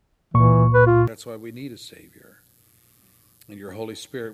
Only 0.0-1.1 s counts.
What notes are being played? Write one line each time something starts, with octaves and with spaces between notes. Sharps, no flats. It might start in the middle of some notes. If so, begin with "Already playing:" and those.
C#2 A#2 E3 C#6
B4
F4